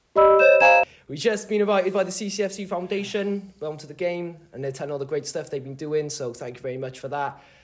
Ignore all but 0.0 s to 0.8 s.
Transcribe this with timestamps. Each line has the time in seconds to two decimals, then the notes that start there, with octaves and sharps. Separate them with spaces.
0.16 G4 D5 D#5 B5 E6
0.39 C5 C#5 D#5 G6 E7
0.60 C5 F5 G#5 A#5 G#6 E7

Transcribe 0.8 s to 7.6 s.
We've just been invited by the CCFC Foundation down to the game, and they're telling all the great stuff they've been doing, so thank you very much for that.